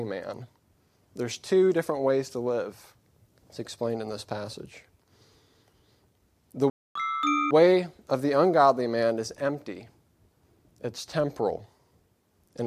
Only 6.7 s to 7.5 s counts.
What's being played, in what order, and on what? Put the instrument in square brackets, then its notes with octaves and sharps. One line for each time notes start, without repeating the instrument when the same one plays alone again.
[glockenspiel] D6 E6 C7
[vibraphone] D4 [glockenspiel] D#6 D7